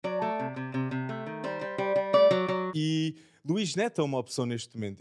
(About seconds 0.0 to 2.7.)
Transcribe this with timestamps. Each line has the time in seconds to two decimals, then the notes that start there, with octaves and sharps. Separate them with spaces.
0.04 F#3 D5
0.22 A3
0.39 C3
0.56 C3
0.74 C3
0.91 C3
1.09 A3
1.26 D#3
1.44 G3 C5
1.61 G3
1.78 G3
1.96 G3
2.13 A3 D5
2.31 F#3
2.48 F#3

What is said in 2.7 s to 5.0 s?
E Luís Neto é uma opção neste momento.